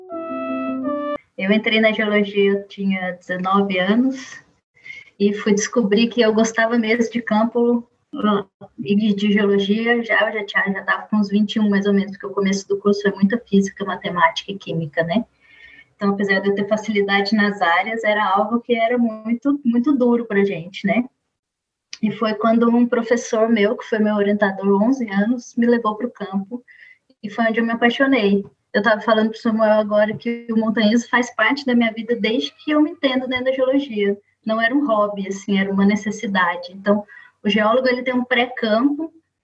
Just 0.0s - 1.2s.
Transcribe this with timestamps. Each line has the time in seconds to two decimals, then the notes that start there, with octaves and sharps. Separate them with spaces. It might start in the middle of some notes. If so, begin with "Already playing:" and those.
Already playing: F#4
0.11 E4 E5
0.29 C4
0.48 C4
0.67 C4
0.85 D4 D5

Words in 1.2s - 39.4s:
Eu entrei na geologia, eu tinha 19 anos, e fui descobrir que eu gostava mesmo de campo e de geologia, já eu já tinha, já com uns 21 mais ou menos, porque o começo do curso é muita física, matemática e química, né? Então, apesar de eu ter facilidade nas áreas, era algo que era muito, muito duro para a gente, né? E foi quando um professor meu, que foi meu orientador 11 anos, me levou para o campo e foi onde eu me apaixonei. Eu estava falando para o Samuel agora que o montanhismo faz parte da minha vida desde que eu me entendo dentro da geologia. Não era um hobby, assim, era uma necessidade. Então, o geólogo ele tem um pré-campo